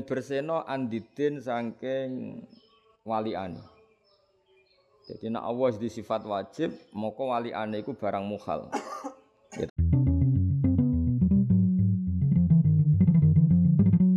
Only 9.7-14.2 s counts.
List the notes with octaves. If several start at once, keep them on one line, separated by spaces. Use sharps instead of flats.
E2
C3 D4
E2 C#4
C3
F#2
C#3
F#2 C4
C#3 B3
E2
B2
E2 F#3
B2 G3
G#2 F#3
G#2
F2
C#3
F#3
F2 F3
C#3 E3
G2 D#3
D3
G2
F#3
D3 F3
E3
F#2 D#3
D3 E3
F#2 F3
D3
G#2 G3
F#3
F3
F#3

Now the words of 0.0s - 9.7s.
berseno andidin saking waliane. Jadi nak Allah di sifat wajib, moko waliane iku barang mukhal. Ya